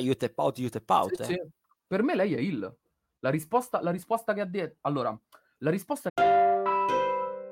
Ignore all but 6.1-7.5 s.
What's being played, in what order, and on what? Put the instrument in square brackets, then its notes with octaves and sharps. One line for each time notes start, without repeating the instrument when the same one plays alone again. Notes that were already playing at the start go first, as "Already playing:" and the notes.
[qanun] G3 [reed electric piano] F5
[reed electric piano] B5 E6
[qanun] B4 C5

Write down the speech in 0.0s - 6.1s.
you tap out, you tap out. Sì, eh. sì. Per me lei è Hill. La risposta, la risposta che ha detto... Allora, la risposta